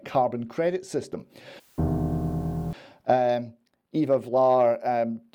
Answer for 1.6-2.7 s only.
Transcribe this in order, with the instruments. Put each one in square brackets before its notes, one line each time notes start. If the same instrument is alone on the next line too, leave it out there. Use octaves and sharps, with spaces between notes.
[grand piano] E1 E2 C3 D#3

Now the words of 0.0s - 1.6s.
carbon credit system.